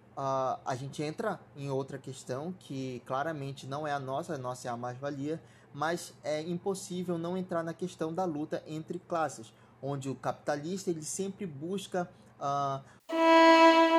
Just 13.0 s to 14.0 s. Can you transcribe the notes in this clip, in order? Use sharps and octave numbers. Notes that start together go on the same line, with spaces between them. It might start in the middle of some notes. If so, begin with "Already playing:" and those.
E4